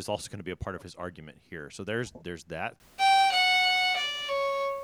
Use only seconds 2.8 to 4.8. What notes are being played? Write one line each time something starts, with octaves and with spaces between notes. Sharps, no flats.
G5
F#5
D5
C#5